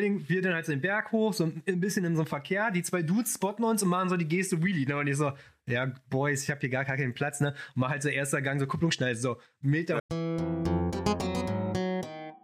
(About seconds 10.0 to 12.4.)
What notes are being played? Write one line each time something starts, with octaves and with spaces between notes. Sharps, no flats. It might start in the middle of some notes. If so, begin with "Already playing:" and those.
E3
F2
F2
F2 G3
G#3
F#3 A#3
B3
G#2
F#3
D#3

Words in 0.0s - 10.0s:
allen Dingen, wir dann halt so den Berg hoch, so ein bisschen in so einem Verkehr. Die zwei Dudes spotten uns und machen so die Geste Wheelie. Ne? Und ich so, ja, Boys, ich habe hier gar keinen Platz, ne? Und mach halt so erster Gang, so Kupplungsschneide, so Meter